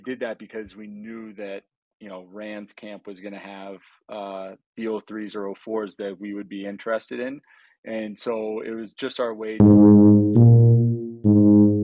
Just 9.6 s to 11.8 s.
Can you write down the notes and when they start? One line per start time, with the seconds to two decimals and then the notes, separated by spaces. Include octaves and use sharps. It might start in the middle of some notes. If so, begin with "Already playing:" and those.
Already playing: G#2
10.35 A#2
11.25 G#2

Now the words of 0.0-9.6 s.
did that because we knew that you know Rand's camp was going to have uh, the 03s or O4s that we would be interested in, and so it was just our way